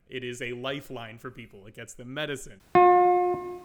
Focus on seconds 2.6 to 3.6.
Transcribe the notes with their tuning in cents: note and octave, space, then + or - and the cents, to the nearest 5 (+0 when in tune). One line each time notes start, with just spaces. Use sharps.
F4 +40